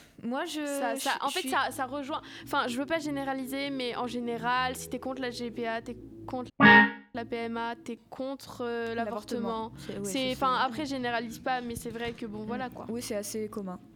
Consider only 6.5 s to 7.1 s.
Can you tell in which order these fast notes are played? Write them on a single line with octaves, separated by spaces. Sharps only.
C#4 G#3 A#4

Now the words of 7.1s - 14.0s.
la PMA, t'es contre euh, l'avortement. C'est- ouais, enfin, après, généralise pas, mais c'est vrai que bon, voilà quoi. Oui, c'est assez commun.